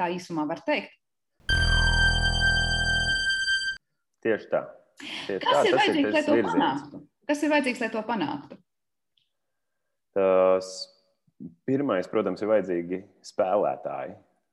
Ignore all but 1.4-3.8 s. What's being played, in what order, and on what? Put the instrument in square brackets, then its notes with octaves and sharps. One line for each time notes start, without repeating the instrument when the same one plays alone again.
[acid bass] E1 [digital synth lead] G6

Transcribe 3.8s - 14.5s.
Tieši tā. Tieši Kas tā, ir vajadzīgs, lai to virziens. panāktu? Kas ir vajadzīgs, lai to panāktu? Tas pirmais, protams, ir vajadzīgi spēlētāji,